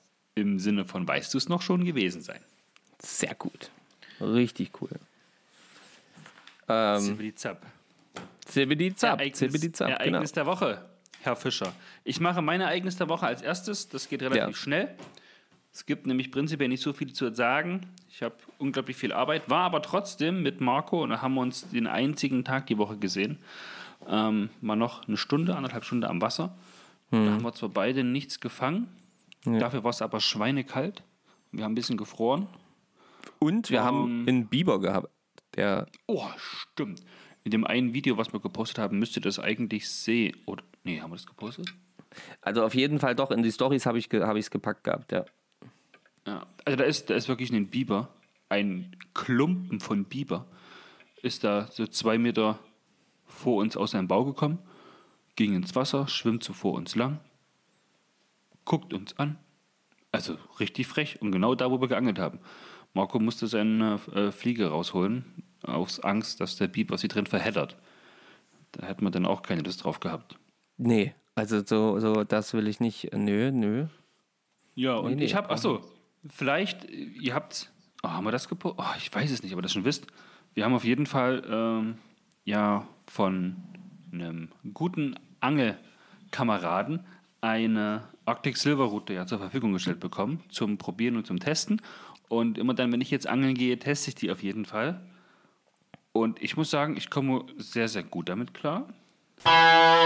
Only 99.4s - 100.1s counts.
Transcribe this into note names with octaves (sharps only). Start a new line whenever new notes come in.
E3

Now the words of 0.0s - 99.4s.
im Sinne von weißt du es noch schon gewesen sein. Sehr gut. Richtig cool. Ähm, Zivilizab. Zibidi Zap, Ereignis, Zibidi Zap, genau. Ereignis der Woche, Herr Fischer. Ich mache mein Ereignis der Woche als erstes. Das geht relativ Ja. schnell. Es gibt nämlich prinzipiell nicht so viel zu sagen. Ich habe unglaublich viel Arbeit, war aber trotzdem mit Marco und da haben wir uns den einzigen Tag die Woche gesehen. Ähm, mal noch eine Stunde, anderthalb Stunden am Wasser. Hm. Da haben wir zwar beide nichts gefangen, dafür war es aber schweinekalt. Wir haben ein bisschen gefroren. Und wir haben einen Biber gehabt. Der, Oh, stimmt. In dem einen Video, was wir gepostet haben, müsst ihr das eigentlich sehen. Oder, nee, haben wir das gepostet? also auf jeden Fall doch in die Stories habe ich es hab gepackt gehabt, ja. Ja. Also da ist, da ist wirklich ein Biber, ein Klumpen von Biber, ist da so zwei Meter vor uns aus seinem Bau gekommen, ging ins Wasser, schwimmt so vor uns lang, guckt uns an. Also richtig frech und genau da, wo wir geangelt haben. Marco musste seine äh, Fliege rausholen, aus Angst, dass der Biber sie drin verheddert. Da hätten wir dann auch keine Lust drauf gehabt. Nee, also so, so das will ich nicht. Nö, nö. Ja, und nee, ich habe, ach so, vielleicht, äh, ihr habt, oh, haben wir das gepostet? Oh, ich weiß es nicht, aber das schon wisst. Wir haben auf jeden Fall, ähm, ja, von einem guten Angelkameraden eine Arctic Silver Route ja zur Verfügung gestellt bekommen, zum Probieren und zum Testen. Und immer dann, wenn ich jetzt angeln gehe, teste ich die auf jeden Fall. Und ich muss sagen, ich komme sehr, sehr gut damit klar.